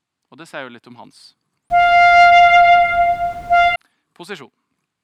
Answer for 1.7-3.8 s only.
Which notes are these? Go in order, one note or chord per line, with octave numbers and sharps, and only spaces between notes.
F5
F5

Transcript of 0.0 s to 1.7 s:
Og det sier jo litt om hans